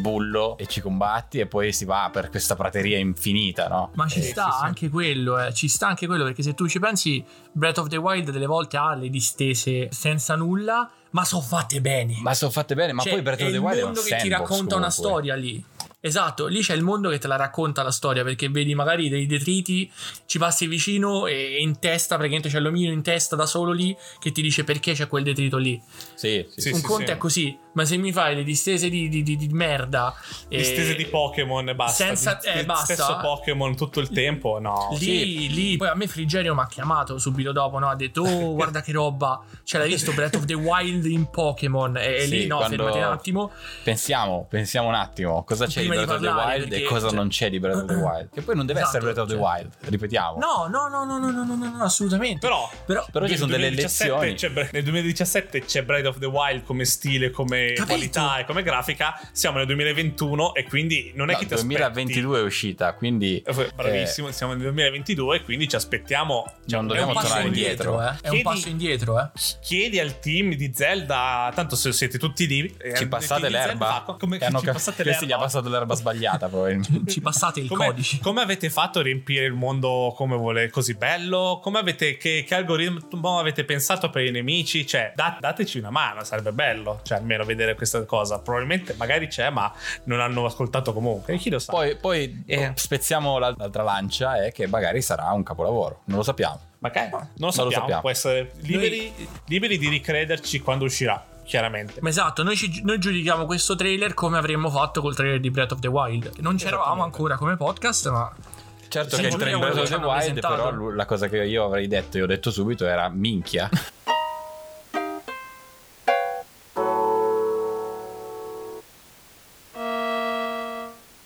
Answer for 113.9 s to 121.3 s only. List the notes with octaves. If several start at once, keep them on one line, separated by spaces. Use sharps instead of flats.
D#5 A#5 B5
D#4 G4 F5
C5
B4 C#5 F5 G5
A2 F#3 A4 B4
A#3 E5